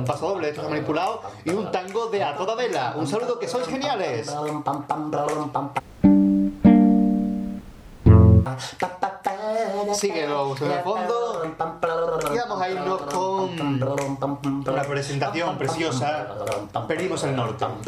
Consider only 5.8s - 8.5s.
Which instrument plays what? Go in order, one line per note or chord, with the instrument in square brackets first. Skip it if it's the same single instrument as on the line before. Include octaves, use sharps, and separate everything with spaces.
[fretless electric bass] G3 D4
G3 A#3 D4
F2 A2